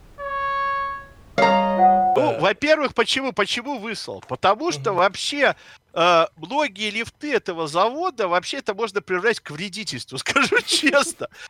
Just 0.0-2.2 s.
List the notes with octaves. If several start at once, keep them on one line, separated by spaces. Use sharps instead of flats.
C#5
G3 C#5 D#5 F5 A#5
F4 C5 F#5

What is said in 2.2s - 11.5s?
Ну, во-первых, почему, почему выслал? Потому что вообще э, многие лифты этого завода вообще это можно превратить к вредительству, скажу честно.